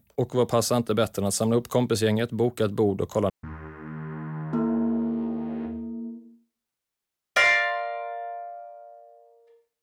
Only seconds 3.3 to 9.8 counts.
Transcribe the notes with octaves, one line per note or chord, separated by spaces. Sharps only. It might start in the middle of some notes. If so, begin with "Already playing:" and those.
D#2
A#3 E4 A4
A#4 D5 F5 C6